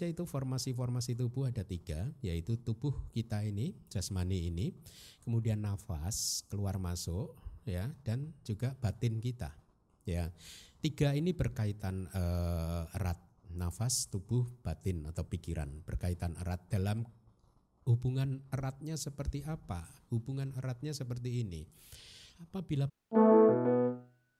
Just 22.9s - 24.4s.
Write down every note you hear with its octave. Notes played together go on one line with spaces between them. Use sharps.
A3 B3
E4
B2
B3